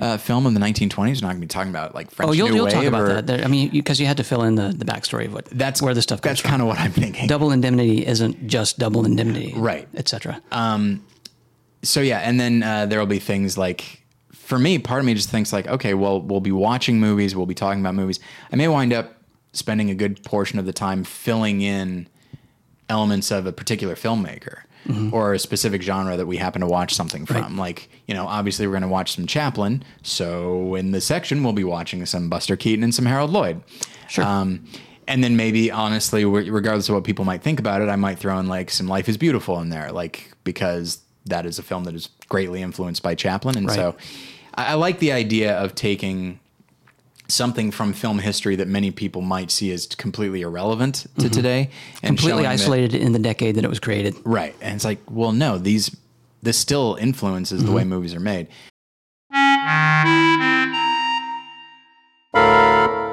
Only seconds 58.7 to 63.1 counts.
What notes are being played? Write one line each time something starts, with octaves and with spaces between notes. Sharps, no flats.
C#4
D#3
E4
C4
A#5
D2 A2 A4 A#4 F5 B5